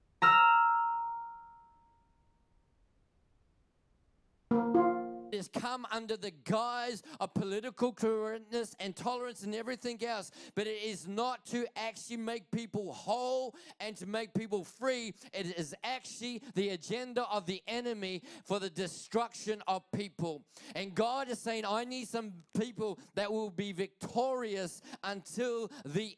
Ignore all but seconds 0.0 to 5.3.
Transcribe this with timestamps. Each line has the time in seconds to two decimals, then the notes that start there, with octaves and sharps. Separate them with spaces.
0.22 A#5 E6 F6
4.51 A#3
4.75 F4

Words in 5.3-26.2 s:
has come under the guise of political correctness and tolerance and everything else, but it is not to actually make people whole and to make people free. It is actually the agenda of the enemy for the destruction of people. And God is saying, I need some people that will be victorious until the